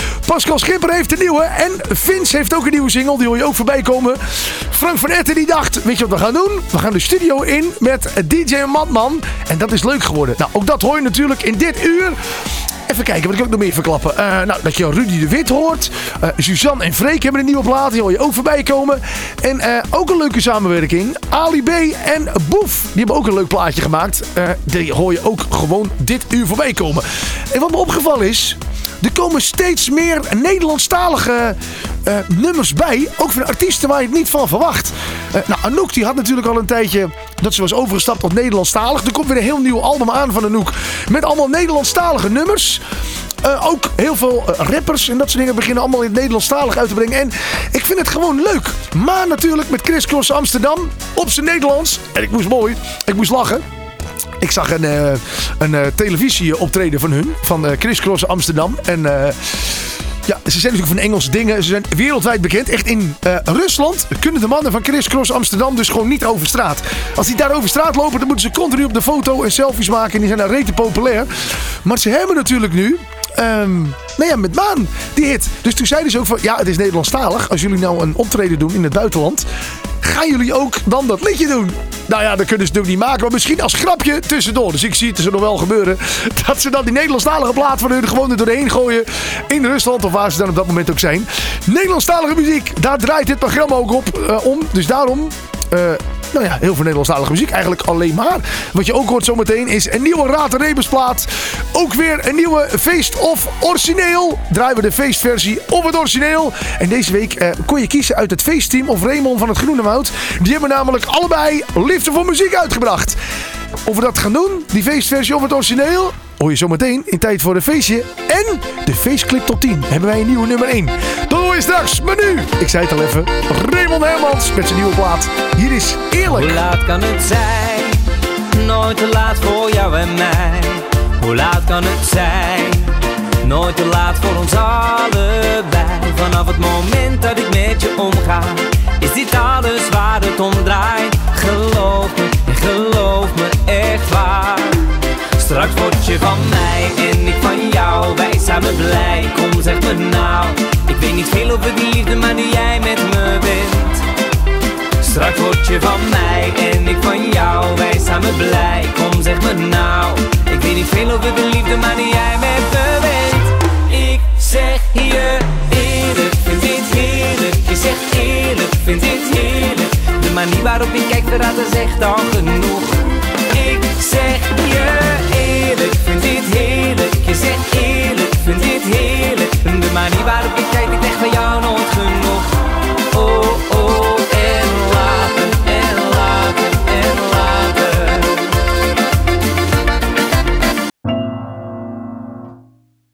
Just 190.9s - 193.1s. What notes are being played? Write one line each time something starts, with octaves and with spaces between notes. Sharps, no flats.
G#1 A#2 E5 F7